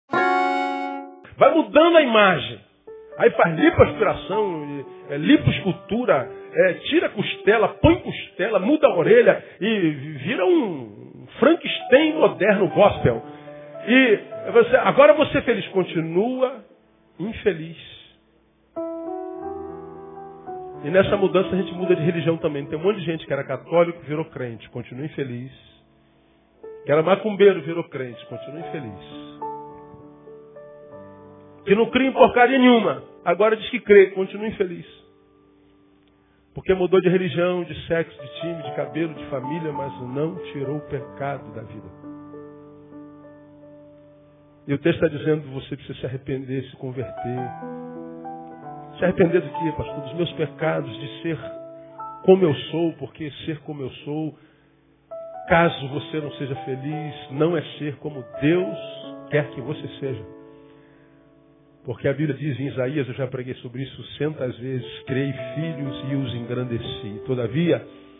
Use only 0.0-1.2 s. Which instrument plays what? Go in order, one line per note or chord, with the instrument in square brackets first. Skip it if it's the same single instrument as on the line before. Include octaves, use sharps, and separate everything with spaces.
[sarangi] C#4 [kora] F4 F#4 C#5 [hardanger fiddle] F#5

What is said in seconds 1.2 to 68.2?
Vai mudando a imagem. Aí faz lipoaspiração, é, lipoescultura, é, tira costela, põe costela, muda a orelha e vira um, Frankenstein moderno gospel. E você, agora você feliz, continua infeliz. E nessa mudança a gente muda de religião também. Tem um monte de gente que era católico, virou crente, continua infeliz. Que era macumbeiro, virou crente, continua infeliz. Que não cria em porcaria nenhuma, agora diz que crê, continua infeliz. Porque mudou de religião, de sexo, de time, de cabelo, de família, mas não tirou o pecado da vida. E o texto está dizendo que você precisa se arrepender, se converter. Se arrepender do que, pastor? Dos meus pecados, de ser como eu sou, porque ser como eu sou, caso você não seja feliz, não é ser como Deus quer que você seja. Porque a Bíblia diz em Isaías, eu já preguei sobre isso centas vezes, criei filhos e os engrandeci. Todavia,